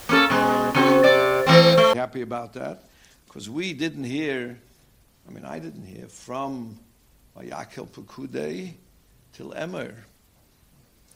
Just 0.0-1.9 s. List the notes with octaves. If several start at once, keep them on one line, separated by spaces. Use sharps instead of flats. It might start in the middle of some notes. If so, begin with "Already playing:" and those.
A#3 C#4 A4
B2 G#3
C#3 C4 F#4
C3 D5
E3 A3 C4
A3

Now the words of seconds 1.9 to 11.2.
happy about that, because we didn't hear, I mean, I didn't hear from Yakel Pekudei till Emmer.